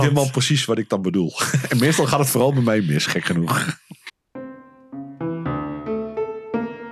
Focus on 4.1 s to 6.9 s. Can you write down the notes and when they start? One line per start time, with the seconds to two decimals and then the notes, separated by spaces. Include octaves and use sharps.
4.35 C4
4.92 C#3
5.21 E3
5.46 D2
5.86 A3
6.17 A4
6.54 A#3